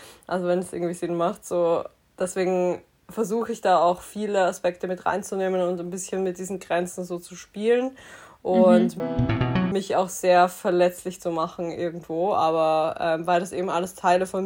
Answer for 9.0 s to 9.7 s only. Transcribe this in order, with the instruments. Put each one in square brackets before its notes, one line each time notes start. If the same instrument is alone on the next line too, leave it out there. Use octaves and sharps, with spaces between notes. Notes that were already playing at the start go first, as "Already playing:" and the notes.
Already playing: [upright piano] C3 E3 B3 E4
[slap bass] B2
A2
B2
F#3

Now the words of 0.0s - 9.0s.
Also wenn es irgendwie Sinn macht, so, deswegen versuche ich da auch viele Aspekte mit reinzunehmen und ein bisschen mit diesen Grenzen so zu spielen und mhm.